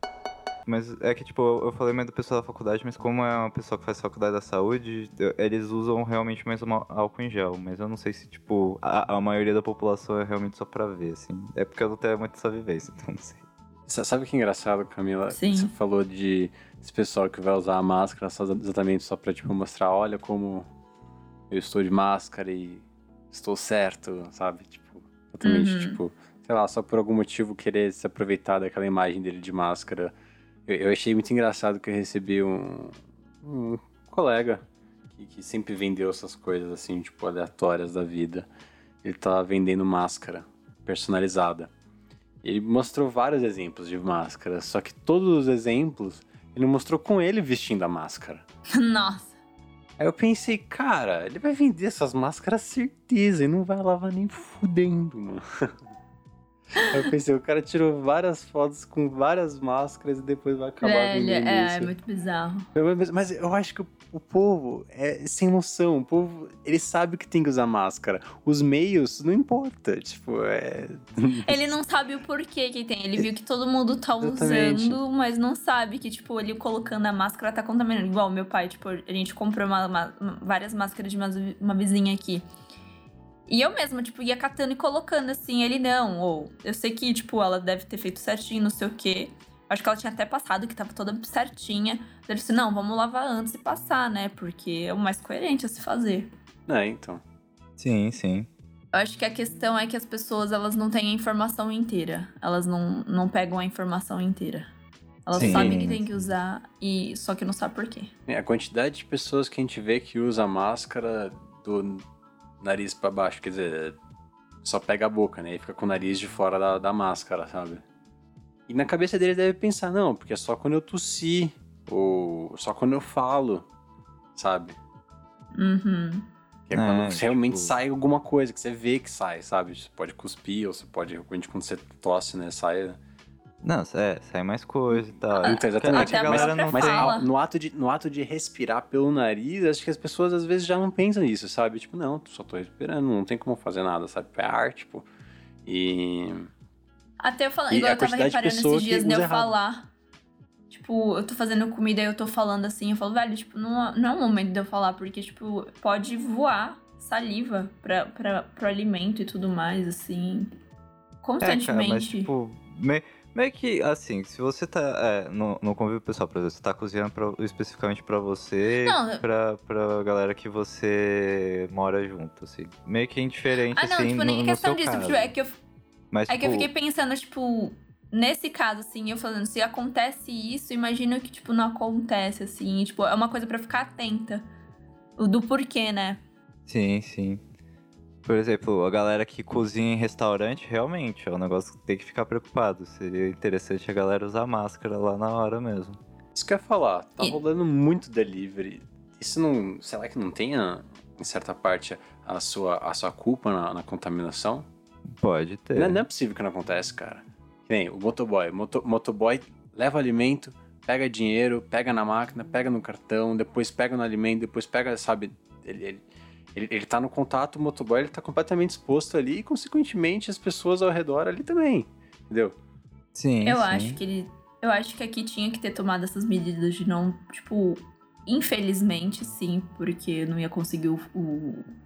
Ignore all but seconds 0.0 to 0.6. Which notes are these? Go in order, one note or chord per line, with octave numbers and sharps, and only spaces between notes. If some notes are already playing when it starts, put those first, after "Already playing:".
F#5
F#5
F#5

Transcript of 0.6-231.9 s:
Mas é que, tipo, eu, eu falei mais do pessoal da faculdade, mas como é uma pessoa que faz faculdade da saúde, eu- eles usam realmente mais uma, álcool em gel. Mas eu não sei se, tipo, a, a maioria da população é realmente só pra ver, assim. É porque eu não tenho muito essa vivência, então não sei. Sa- Sabe o que é engraçado, Camila? Sim. Você falou de esse pessoal que vai usar a máscara só exatamente só pra, tipo, mostrar, olha como eu estou de máscara e estou certo, sabe? Tipo, exatamente, Uhum. tipo, sei lá, só por algum motivo querer se aproveitar daquela imagem dele de máscara. Eu, eu achei muito engraçado que eu recebi um, um colega que, que sempre vendeu essas coisas, assim, tipo, aleatórias da vida. Ele tava vendendo máscara personalizada. Ele mostrou vários exemplos de máscara, só que todos os exemplos ele mostrou com ele vestindo a máscara. Nossa. Aí eu pensei, cara, ele vai vender essas máscaras certeza e não vai lavar nem fudendo, mano. Eu pensei, o cara tirou várias fotos com várias máscaras e depois vai acabar Velho, vendendo é, isso. é muito bizarro. Mas, mas eu acho que o, o povo é sem noção. O povo, ele sabe que tem que usar máscara. Os meios, não importa. Tipo, é. Ele não sabe o porquê que tem. Ele viu que todo mundo tá Exatamente. usando, mas não sabe que, tipo, ele colocando a máscara tá contaminando. Igual meu pai, tipo, a gente comprou uma- uma- várias máscaras de uma, uma vizinha aqui. E eu mesma, tipo, ia catando e colocando assim, ele não. Ou eu sei que, tipo, ela deve ter feito certinho, não sei o quê. Acho que ela tinha até passado, que tava toda certinha. Ele disse, não, vamos lavar antes e passar, né? Porque é o mais coerente a se fazer. É, então. Sim, sim. Eu acho que a questão é que as pessoas elas não têm a informação inteira. Elas não, não pegam a informação inteira. Elas Sim. sabem que tem que usar e só que não sabe por quê. É, A quantidade de pessoas que a gente vê que usa máscara do nariz pra baixo, quer dizer, só pega a boca, né? E fica com o nariz de fora da, da máscara, sabe? E na cabeça dele deve pensar, não, porque é só quando eu tossi, ou só quando eu falo, sabe? Uhum. Que é quando É, realmente tipo- sai alguma coisa, que você vê que sai, sabe? Você pode cuspir, ou você pode, realmente, quando você tosse, né, sai... Não, é, sai mais coisa e tal. Então, exatamente. A galera não Mas fala. no, ato de, no ato de respirar pelo nariz, acho que as pessoas às vezes já não pensam nisso, sabe? Tipo, não, só tô respirando, não tem como fazer nada, sabe? É ar, tipo. E. Até eu falando, E igual eu tava reparando esses dias de eu errado. falar. Tipo, eu tô fazendo comida e eu tô falando assim, eu falo, velho, tipo, não, não é o momento de eu falar, porque, tipo, pode voar saliva pra, pra, pro alimento e tudo mais, assim. É, Constantemente. cara, mas tipo, me- meio que assim, se você tá é, no, no convívio pessoal, por exemplo, você tá cozinhando pra- especificamente pra você, Não, eu- pra, pra galera que você mora junto, assim. Meio que indiferente, ah, não, assim, tipo, no, nem no questão seu disso. caso. Tipo, é que eu Mas, É que eu tipo, fiquei pensando, tipo, nesse caso, assim, eu falando, se acontece isso, imagino que, tipo, não acontece, assim. Tipo, é uma coisa pra ficar atenta. Do porquê, né? Sim, sim. Por exemplo, a galera que cozinha em restaurante, realmente, é um negócio que tem que ficar preocupado. Seria interessante a galera usar máscara lá na hora mesmo. Isso que eu ia falar, tá E- rolando muito delivery. Isso não. Será que não tenha, em certa parte, a sua, a sua culpa na, na contaminação? Pode ter. Não, é- não é possível que não acontece, cara. Que nem o motoboy. O moto, motoboy leva alimento, pega dinheiro, pega na máquina, pega no cartão, depois pega no alimento, depois pega, sabe? Ele, ele, ele, ele tá no contato, o motoboy ele tá completamente exposto ali e, consequentemente, as pessoas ao redor ali também. Entendeu? Sim, eu sim. acho que ele. Eu acho que aqui tinha que ter tomado essas medidas de não, tipo. Infelizmente, sim, porque não ia conseguir o, o-